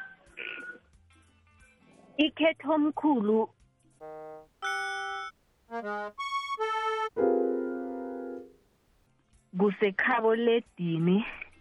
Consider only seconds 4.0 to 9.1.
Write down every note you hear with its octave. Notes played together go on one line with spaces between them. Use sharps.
D#3
G4 E6 F#6 C#7
A#3
G#3
C#6
A4
C4 F4 G4 G#4 A#4 B4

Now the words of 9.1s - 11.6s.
kusekhabo ledini